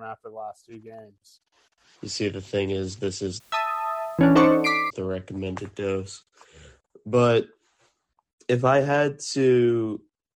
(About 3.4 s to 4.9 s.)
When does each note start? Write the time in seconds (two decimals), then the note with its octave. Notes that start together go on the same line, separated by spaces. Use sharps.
3.52 E5 A5 D#6
4.19 E3 C#4 D4
4.35 D#4 A4 C5 D5 F#5 C#6
4.64 D6 B6 C7 D7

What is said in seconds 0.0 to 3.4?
after the last two games. You see, the thing is, this is